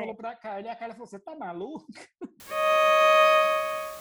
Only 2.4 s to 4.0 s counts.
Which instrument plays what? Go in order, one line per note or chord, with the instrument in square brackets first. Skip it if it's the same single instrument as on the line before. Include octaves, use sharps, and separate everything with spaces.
[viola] C#5 D#5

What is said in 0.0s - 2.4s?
falou pra Carla, e a Carla falou: Você tá maluco?